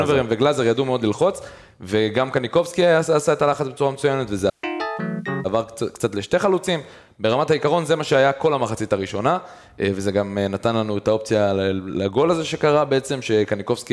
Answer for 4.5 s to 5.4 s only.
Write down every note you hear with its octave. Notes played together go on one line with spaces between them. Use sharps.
D#4 F4 F#5
A4 E5 G#5 A5 D#6 A6
E3 F#3 A3
C#3 F#3 G4 A#6